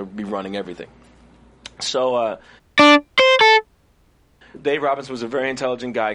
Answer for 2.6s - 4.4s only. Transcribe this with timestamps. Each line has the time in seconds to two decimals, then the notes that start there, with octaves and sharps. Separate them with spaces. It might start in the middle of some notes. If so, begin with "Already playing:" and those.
2.79 D4
3.19 C5
3.41 A4